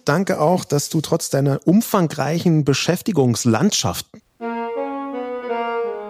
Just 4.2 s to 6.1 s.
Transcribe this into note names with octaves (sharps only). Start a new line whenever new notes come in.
A#3
C#4
B3
B3
A#3
G#3